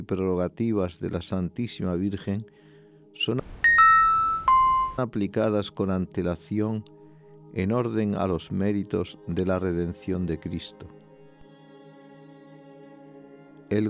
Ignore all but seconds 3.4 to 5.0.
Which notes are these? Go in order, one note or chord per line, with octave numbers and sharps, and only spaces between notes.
A#6
E6
C6